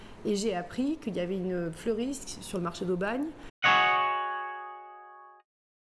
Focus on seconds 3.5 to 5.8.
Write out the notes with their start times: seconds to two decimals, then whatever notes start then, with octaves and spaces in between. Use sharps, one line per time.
3.64 F#4 G#4 A4 C#5 D#5 F#5